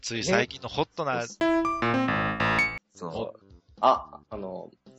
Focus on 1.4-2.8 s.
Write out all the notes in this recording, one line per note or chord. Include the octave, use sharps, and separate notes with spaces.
E4
D6
A#2
C4
G#1
A1
C#7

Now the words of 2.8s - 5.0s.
そあ、あの、